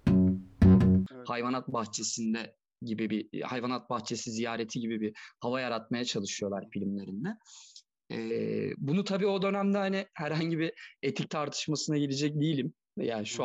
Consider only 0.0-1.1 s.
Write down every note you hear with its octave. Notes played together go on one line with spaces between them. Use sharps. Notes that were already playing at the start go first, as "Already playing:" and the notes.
F#2
F#2
F#2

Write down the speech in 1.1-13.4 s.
evet. hayvanat bahçesinde gibi bir hayvanat bahçesi ziyareti gibi bir hava yaratmaya çalışıyorlar filmlerinde. E, bunu tabii o dönemde hani herhangi bir etik tartışmasına girecek değilim. Yani şu